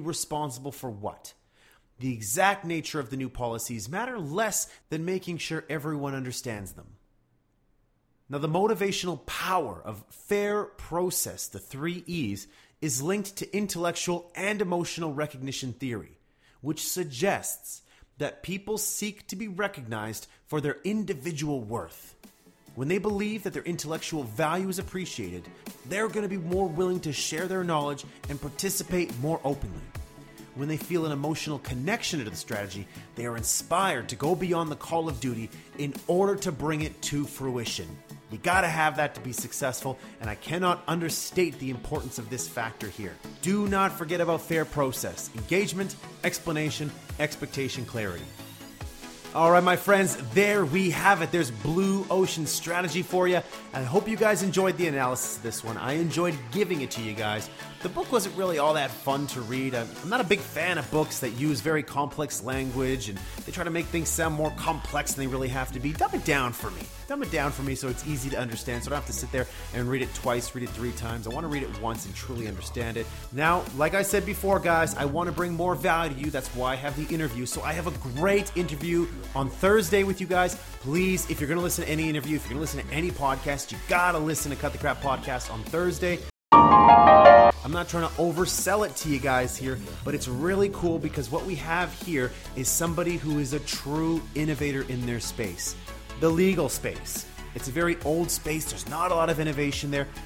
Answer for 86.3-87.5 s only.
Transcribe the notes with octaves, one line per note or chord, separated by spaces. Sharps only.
F1 D#2 D3 A#5 D6
G#5 C6
A#5
F5 G#5
D#5 G5
D5 F5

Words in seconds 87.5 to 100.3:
I'm not trying to oversell it to you guys here, but it's really cool because what we have here is somebody who is a true innovator in their space, the legal space. It's a very old space, there's not a lot of innovation there.